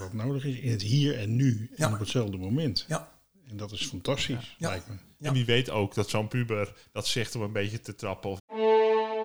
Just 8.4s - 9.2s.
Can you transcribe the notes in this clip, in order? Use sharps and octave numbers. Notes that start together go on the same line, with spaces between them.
A3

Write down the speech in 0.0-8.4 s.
wat nodig is. In het hier en nu. Ja. En op hetzelfde moment. ja, En dat is fantastisch, Ja. lijkt me. Ja. En die weet ook dat zo'n puber dat zegt om een beetje te trappen of